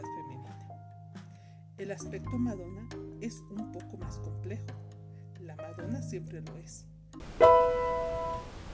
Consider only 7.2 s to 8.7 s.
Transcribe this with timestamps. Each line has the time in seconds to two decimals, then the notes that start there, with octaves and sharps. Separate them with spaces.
7.41 B4 E5 B5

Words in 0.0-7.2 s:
femenina. El aspecto Madonna es un poco más complejo. La Madonna siempre lo es,